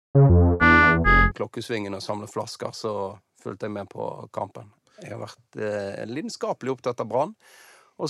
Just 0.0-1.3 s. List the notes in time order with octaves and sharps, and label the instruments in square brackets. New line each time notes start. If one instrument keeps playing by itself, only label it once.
[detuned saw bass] C#3
F2
[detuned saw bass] E2 [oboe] D4
[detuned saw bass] F1 [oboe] G#4